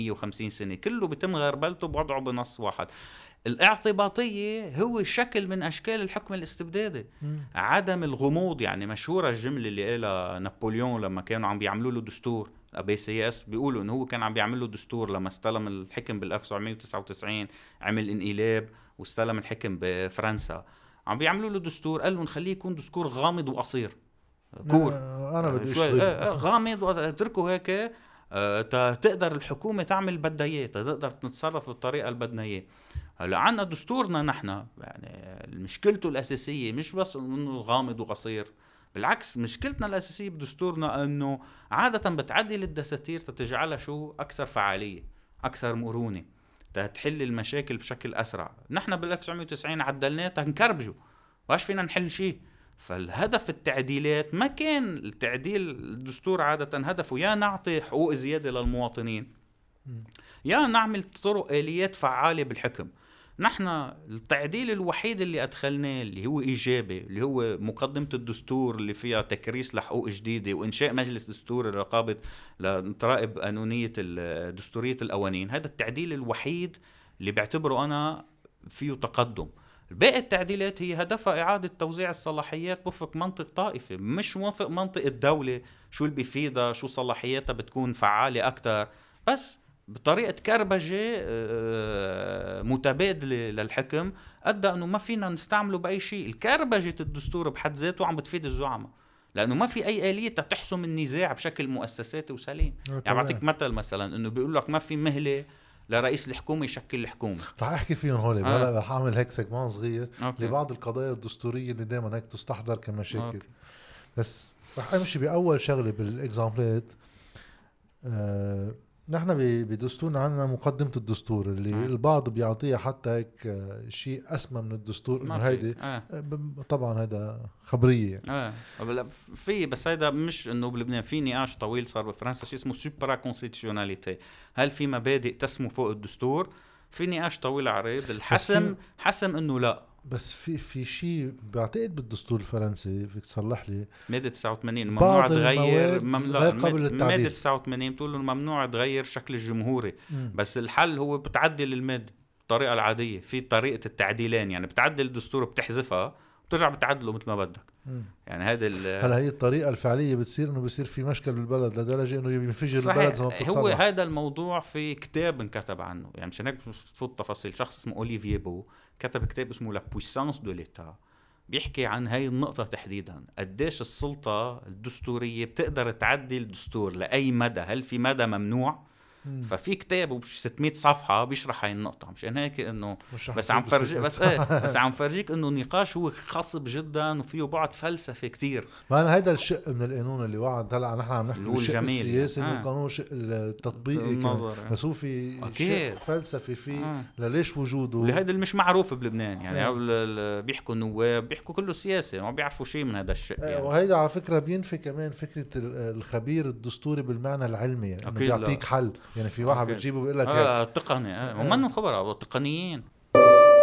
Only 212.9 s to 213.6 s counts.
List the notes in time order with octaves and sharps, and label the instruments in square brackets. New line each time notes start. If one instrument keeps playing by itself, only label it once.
[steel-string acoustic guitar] D5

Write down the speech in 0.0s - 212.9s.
و150 سنة. كله بيتم غربلته بوضعه بنص واحد. الاعتباطية هو شكل من أشكال الحكم الاستبدادي. مم. عدم الغموض يعني مشهورة الجملة اللي قالها نابليون لما كانوا عم بيعملوا له دستور. بي سي اس بيقولوا إنه هو كان عم بيعمل له دستور لما استلم الحكم بال 1999 عمل انقلاب واستلم الحكم بفرنسا. عم بيعملوا له دستور قال له نخليه يكون دستور غامض وقصير. كور. أنا بدي شوي- أشتغل. آه، آه، غامض وأتركه هيك آه، تقدر الحكومة تعمل بدها إياه تقدر تتصرف بالطريقة اللي بدنا إياه. هلأ عنا دستورنا نحن يعني مشكلته الأساسية مش بس إنه غامض وقصير بالعكس مشكلتنا الأساسية بدستورنا إنه عادة بتعدل الدساتير تتجعلها شو؟ أكثر فعالية أكثر مرونة تحل المشاكل بشكل أسرع. نحن بال 1990 عدلناه تنكربجه باش فينا نحل شيء. فالهدف التعديلات ما كان التعديل الدستور عادة هدفه يا نعطي حقوق زيادة للمواطنين. يا نعمل طرق آليات فعالة بالحكم نحن التعديل الوحيد اللي أدخلناه اللي هو إيجابي اللي هو مقدمة الدستور اللي فيها تكريس لحقوق جديدة وإنشاء مجلس دستوري رقابة لتراقب قانونية دستورية القوانين هذا التعديل الوحيد اللي بعتبره أنا فيه تقدم باقي التعديلات هي هدفها إعادة توزيع الصلاحيات وفق منطق طائفي مش وفق منطق الدولة شو اللي بيفيدها شو صلاحياتها بتكون فعالة أكتر. بس بطريقة كربجة آه، متبادلة للحكم أدى أنه ما فينا نستعمله بأي شيء. الكربجة الدستور بحد ذاته عم بتفيد الزعماء لأنه ما في أي آلية تحسم النزاع بشكل مؤسساتي وسليم. آه، يعني. بعطيك مثل مثلا أنه بيقول لك ما في مهلة لرئيس الحكومة يشكل الحكومة رح أحكي فيهم هول آه. رح اعمل هيك segment صغير okay. لبعض القضايا الدستورية اللي دائما هيك تستحضر كمشاكل okay. بس رح أمشي بأول شغلة بال exampleات آه نحن بدستورنا عندنا مقدمة الدستور اللي آه. البعض بيعطيها حتى هيك آه، شيء أسمى من الدستور في. هيدي آه. آه، طبعا هذا خبرية يعني. آه بلا- في بس هيدا مش إنه بلبنان في نقاش طويل صار بفرنسا شيء اسمه supra constitutionnalité هل في مبادئ تسمو فوق الدستور في نقاش طويل عريض الحسم حسم إنه لا بس في في شيء بعتقد بالدستور الفرنسي فيك تصلح لي مادة 89 ممنوع تغير ممنوع غير قابل مادة للتعديل. 89 بتقول إنه ممنوع تغير شكل الجمهوري. بس الحل هو بتعدل المادة بالطريقة العادية في طريقة التعديلين يعني بتعدل الدستور بتحذفها بترجع بتعدله مثل ما بدك. مم. يعني هذا ال- هلا هي الطريقة الفعلية بتصير إنه بصير في مشكل بالبلد لدرجة إنه ينفجر صحيح. البلد زي ما هو بتتصرف. هذا الموضوع في كتاب انكتب عنه. يعني مشان هيك مش بتفوت تفاصيل. شخص اسمه أوليفييه بو كتب كتاب اسمه la puissance de l'État بيحكي عن هاي النقطة تحديدا. قديش السلطة الدستورية بتقدر تعدل الدستور لأي مدى؟ هل في مدى ممنوع؟ مم. ففي كتاب وبش 600 صفحة بيشرح هاي النقطة مشان هيك إنه بس عم فرجيك. بس إيه بس عم فرجيك إنه النقاش هو خصب جدا وفيه بعد فلسفي كتير ما أنا هيدا الشق من القانون اللي وعد هلأ نحن عم نحكي السياسي يعني. من آه. القانون الشق التطبيقي. النظر بس هو في. شق فلسفي فيه آه. لليش وجوده اللي هيدا اللي مش معروف بلبنان يعني ال- بيحكوا نواب بيحكوا كله سياسه ما بيعرفوا شيء من هذا الشيء آه، يعني وهيدا على فكرة بينفي كمان فكرة ال- الخبير الدستوري بالمعنى العلمي يعني. بيعطيك حل يعني في واحد. بتجيبه بيقول لك. آه تقني. آه هم منهم خبراء تقنيين.